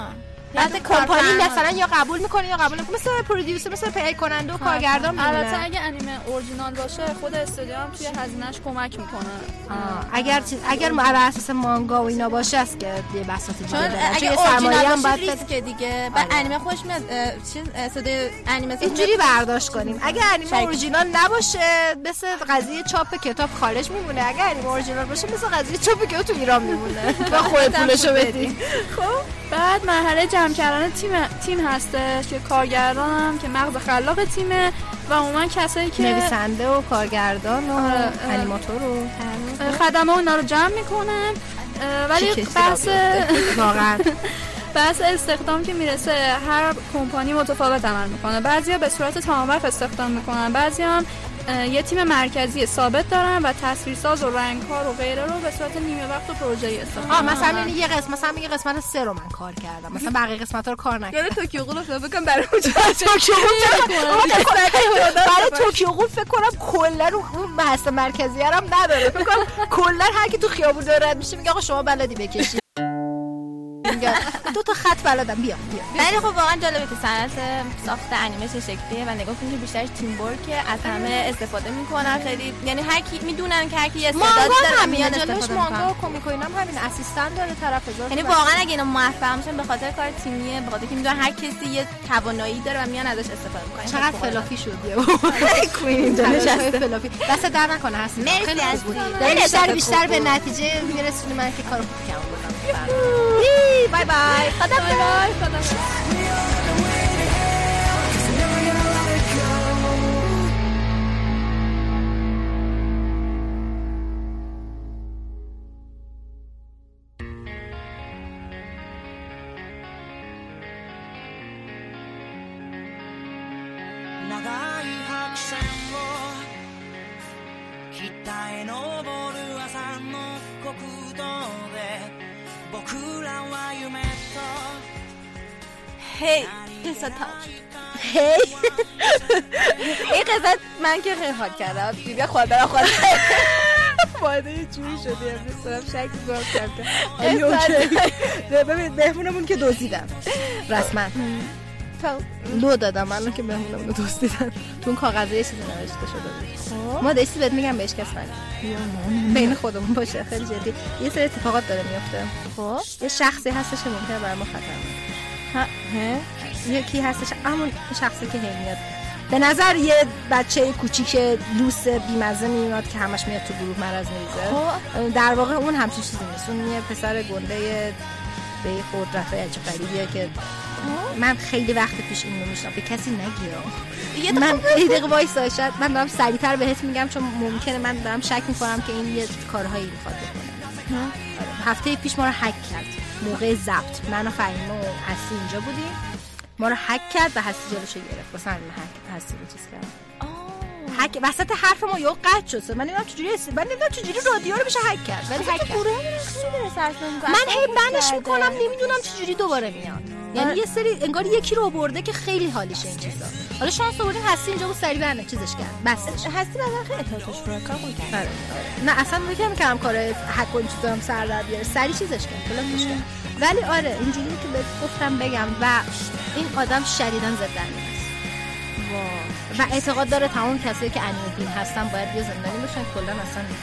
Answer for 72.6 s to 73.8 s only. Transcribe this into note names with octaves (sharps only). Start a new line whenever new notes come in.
D3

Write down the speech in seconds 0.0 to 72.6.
بعد کمپانی مثلا یا قبول می‌کنه یا قبول نمی‌کنه. مثل پرودیوسر مثل پی کننده و کارگردان میمونه. البته اگه انیمه اورجینال باشه خود استودیو هم توی هزینهش کمک می‌کنه. اگر چیز اگر بر اساس مانگا و اینا باشه است که یه بساطی چون. اگه اورجینال هم باید. ریسک دیگه. بعد انیمه خوش میاد چیز صدای انیمه اینجوری. برداشت کنیم. اگه انیمه. اورجینال نباشه مثل قضیه چاپ کتاب خارج میمونه. اگه انیمه اورجینال باشه مثل قضیه چاپ کتاب تو ایران میمونه. با خود پولشو بدی. خب؟ بعد مرحله جمع کردن تیم تیم هستش که کارگردان هم که مغز خلاق تیمه و عموما کسایی که نویسنده و کارگردان و آره، اه. انیماتور و خدمه اونا رو جمع می‌کنن. ولی بحث؟ واقعا. بحث استخدام که می‌رسه هر کمپانی متفاوت عمل می‌کنه. بعضیا به صورت تمام وقت استخدام می‌کنن. بعضی هم یه تیم مرکزی ثابت دارن و تصویرساز و رنگکار و غیره رو به صورت نیمه وقت و پروژه استخدام آه مثلا. یعنی یه قسمت مثلا میگه قسمت سه رو من کار کردم. مثلا بقیه قسمت رو کار نکردم. یاد توکیو غول افتاد بکنم برای اونجا توکیو برای توکیو غول فکر کنم کلا رو اون بحث مرکزی هم نداره. فکر کنم کلا هر کی تو خیابون داره رد میشه میگه آقا شما بلدی بکشی.